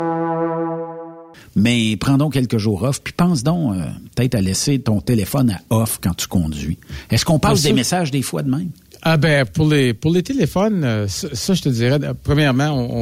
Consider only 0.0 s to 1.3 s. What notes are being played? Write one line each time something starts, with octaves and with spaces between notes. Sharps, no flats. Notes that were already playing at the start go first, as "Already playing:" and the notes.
Already playing: E3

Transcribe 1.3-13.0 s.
mais prends donc quelques jours off, puis pense donc euh, peut-être à laisser ton téléphone à off quand tu conduis. Est-ce qu'on passe des messages des fois de même? Ah ben pour les pour les téléphones, euh, ça, ça, je te dirais, premièrement, on,